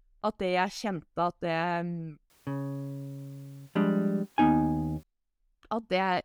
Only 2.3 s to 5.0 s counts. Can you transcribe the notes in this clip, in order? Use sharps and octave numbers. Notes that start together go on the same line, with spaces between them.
C#3
F3 G3 G#3 D4
D#2 G#2 B3 D#4 G#5